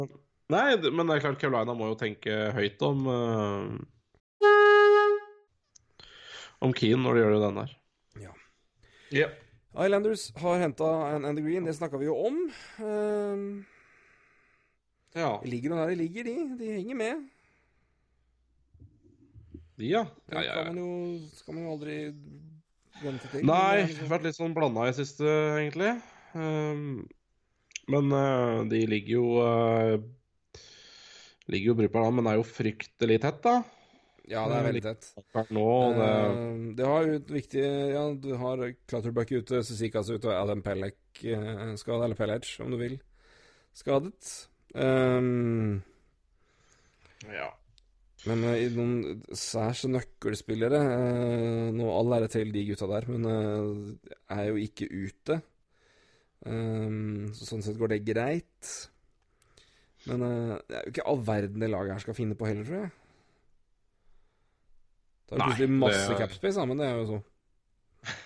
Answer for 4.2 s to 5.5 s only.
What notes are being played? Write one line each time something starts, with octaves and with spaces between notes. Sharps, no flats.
G#4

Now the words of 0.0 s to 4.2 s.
Nei, men det er klart Carolina må jo tenke høyt om